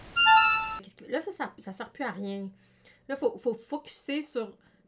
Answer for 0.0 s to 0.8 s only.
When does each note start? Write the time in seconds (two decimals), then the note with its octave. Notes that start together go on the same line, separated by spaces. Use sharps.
0.16 F6
0.26 A5
0.36 E6